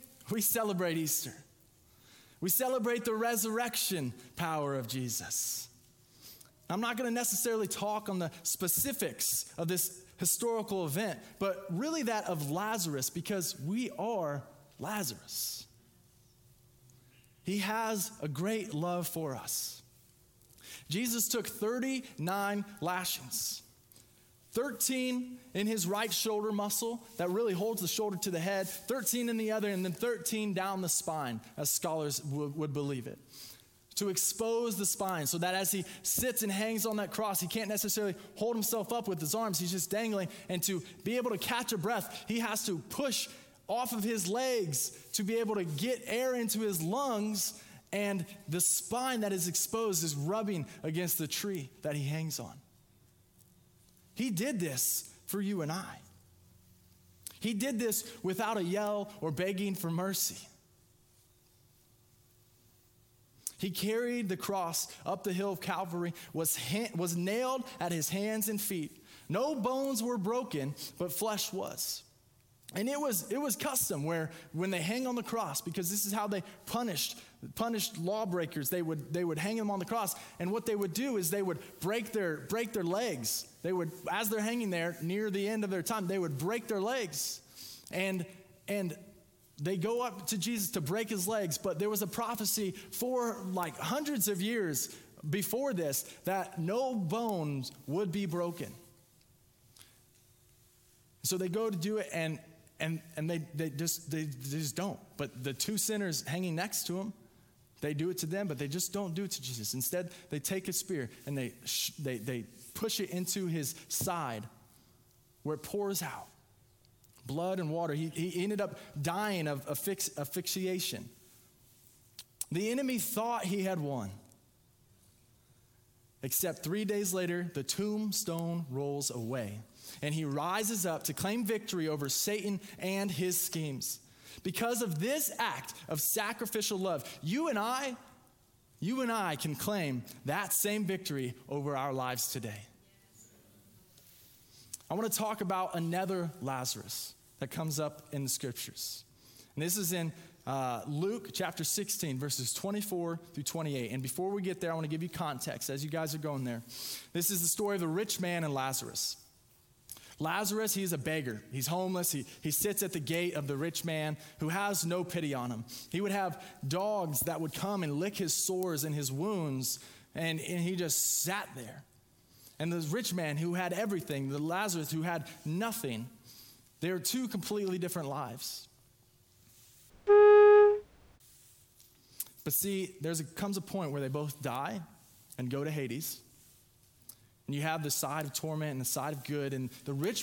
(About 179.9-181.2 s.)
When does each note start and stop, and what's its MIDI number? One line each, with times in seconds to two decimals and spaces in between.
180.09 180.75 68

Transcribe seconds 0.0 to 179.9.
we celebrate Easter. We celebrate the resurrection power of Jesus. I'm not going to necessarily talk on the specifics of this historical event, but really that of Lazarus because we are Lazarus. He has a great love for us. Jesus took 39 lashings. 13 in his right shoulder muscle that really holds the shoulder to the head, 13 in the other, and then 13 down the spine, as scholars w- would believe it to expose the spine so that as he sits and hangs on that cross, he can't necessarily hold himself up with his arms. He's just dangling. And to be able to catch a breath, he has to push off of his legs to be able to get air into his lungs. And the spine that is exposed is rubbing against the tree that he hangs on. He did this for you and I. He did this without a yell or begging for mercy. He carried the cross up the hill of Calvary, was, ha- was nailed at his hands and feet. No bones were broken, but flesh was. And it was, it was custom where when they hang on the cross, because this is how they punished, punished lawbreakers, they would, they would hang them on the cross. And what they would do is they would break their, break their legs. They would, as they're hanging there near the end of their time, they would break their legs. And, and they go up to Jesus to break his legs, but there was a prophecy for like hundreds of years before this that no bones would be broken. So they go to do it and and and they, they just they, they just don't. But the two sinners hanging next to him, they do it to them, but they just don't do it to Jesus. Instead, they take a spear and they they they push it into his side where it pours out blood and water. He, he ended up dying of affix, asphyxiation. The enemy thought he had won. Except three days later, the tombstone rolls away, and he rises up to claim victory over Satan and his schemes. Because of this act of sacrificial love, you and I, you and I can claim that same victory over our lives today. I want to talk about another Lazarus that comes up in the scriptures. And this is in uh, Luke chapter 16, verses 24 through 28. And before we get there, I want to give you context as you guys are going there. This is the story of the rich man and Lazarus. Lazarus, he's a beggar. He's homeless. He, he sits at the gate of the rich man who has no pity on him. He would have dogs that would come and lick his sores and his wounds, and, and he just sat there. And the rich man who had everything, the Lazarus who had nothing, they are two completely different lives.